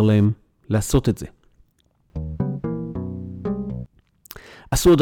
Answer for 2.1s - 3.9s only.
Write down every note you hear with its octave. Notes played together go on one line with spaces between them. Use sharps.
D#2
C#3 F#3 G3 B3
A#1 E3 A#3
F#2 B2
C2 G3 G#3
B1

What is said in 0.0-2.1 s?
להם לעשות את זה.